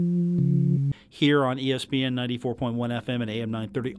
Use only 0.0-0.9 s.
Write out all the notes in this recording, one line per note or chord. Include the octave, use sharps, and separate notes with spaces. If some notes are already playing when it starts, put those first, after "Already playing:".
Already playing: F3
C#3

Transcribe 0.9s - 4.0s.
here on ESPN 94.1 FM and AM 930.